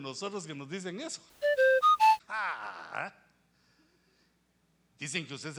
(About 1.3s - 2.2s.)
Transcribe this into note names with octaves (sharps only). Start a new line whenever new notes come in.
D5
C5
D#6
A5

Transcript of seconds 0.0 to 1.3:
nosotros que nos dicen eso.